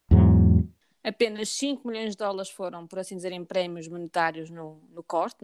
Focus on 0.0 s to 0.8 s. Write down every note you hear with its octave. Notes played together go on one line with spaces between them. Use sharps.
E2 G#2 F#3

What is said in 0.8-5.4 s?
apenas 5 milhões de dólares foram, por assim dizer, em prémios monetários no, no corte,